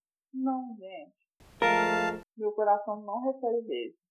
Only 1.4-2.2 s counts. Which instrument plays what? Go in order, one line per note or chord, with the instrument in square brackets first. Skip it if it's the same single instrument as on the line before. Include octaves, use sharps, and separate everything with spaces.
[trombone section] F3 G#3 A3 [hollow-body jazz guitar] A#4 [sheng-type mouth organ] F5 A5